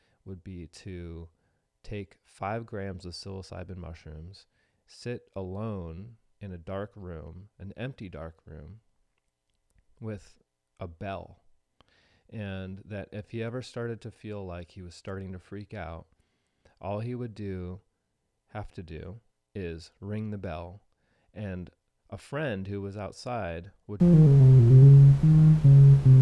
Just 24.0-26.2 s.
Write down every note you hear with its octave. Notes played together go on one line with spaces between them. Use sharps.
F3
D#3
C#3
C3
A#2
C3
C#3
D#3
C#3
C3